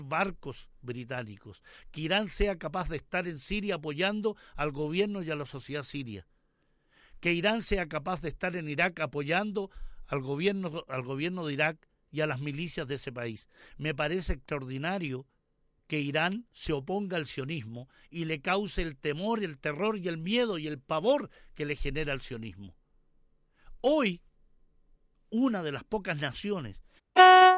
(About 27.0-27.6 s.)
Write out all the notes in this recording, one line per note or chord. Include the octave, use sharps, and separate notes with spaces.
F#4